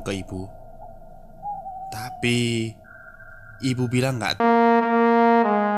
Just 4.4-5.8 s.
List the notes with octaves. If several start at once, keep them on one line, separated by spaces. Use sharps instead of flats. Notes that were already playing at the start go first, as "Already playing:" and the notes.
Already playing: A#3
A#3
G#3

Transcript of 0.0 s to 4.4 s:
ke ibu. Tapi Ibu bilang gak